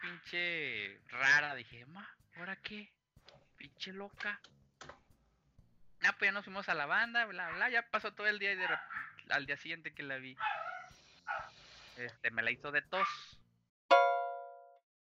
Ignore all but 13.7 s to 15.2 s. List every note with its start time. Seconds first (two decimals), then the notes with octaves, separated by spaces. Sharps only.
13.91 B4 C#5 F5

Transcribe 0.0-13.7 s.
pinche rara. Dije, ma, ¿ahora qué? Pinche loca. Ah, pues ya nos fuimos a la banda, bla, bla. Ya pasó todo el día y de al día siguiente que la vi, este, me la hizo de tos.